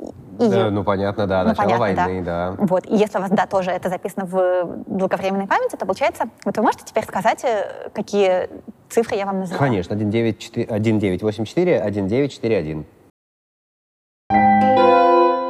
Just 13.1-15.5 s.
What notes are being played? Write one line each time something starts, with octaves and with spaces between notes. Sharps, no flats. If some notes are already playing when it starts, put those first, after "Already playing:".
G#2 G5 B6
C4
F4 B4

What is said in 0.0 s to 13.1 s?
и, ну понятно, да, ну, начало понятно, войны, да. да. Вот, и если у вас, да, тоже это записано в долговременной памяти, то получается, вот вы можете теперь сказать, э, какие цифры я вам называю? Конечно, 1984, 1941.